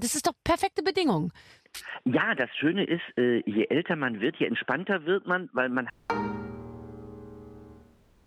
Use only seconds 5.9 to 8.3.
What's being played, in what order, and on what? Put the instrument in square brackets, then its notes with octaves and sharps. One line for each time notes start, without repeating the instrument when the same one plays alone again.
[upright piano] D#1 G#2 [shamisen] A#4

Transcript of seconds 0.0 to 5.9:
Das ist doch perfekte Bedingung. Ja, das Schöne ist, äh, je älter man wird, je entspannter wird man, weil man